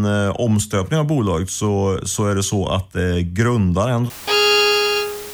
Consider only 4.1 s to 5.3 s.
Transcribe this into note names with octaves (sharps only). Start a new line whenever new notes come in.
G#4 F6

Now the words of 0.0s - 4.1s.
eh, omstöpningen av bolaget så, så är det så att eh, grundaren, en